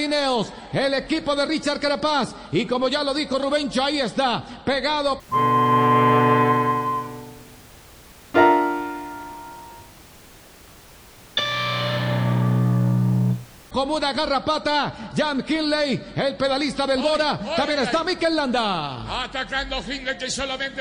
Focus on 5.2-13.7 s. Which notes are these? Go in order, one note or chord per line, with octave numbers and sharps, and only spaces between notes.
B2 D3 C6
D4 F4 A#4 E5 F#5 A#5
B1 D5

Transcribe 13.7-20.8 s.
como una garrapata. Jan Kinley, el pedalista del Bora. También está Mikel Landa. Atacando Finley que solamente